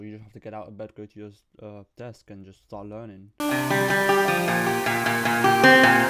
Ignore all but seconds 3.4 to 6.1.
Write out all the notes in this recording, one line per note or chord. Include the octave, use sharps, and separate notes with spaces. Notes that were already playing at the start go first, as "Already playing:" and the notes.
Already playing: D4
C3
G3
G3
G4
F3
A#2
G4
A#2
A#2
A#2
G4
C4
A#2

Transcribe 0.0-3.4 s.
You just have to get out of bed, go to your uh, desk, and just start learning.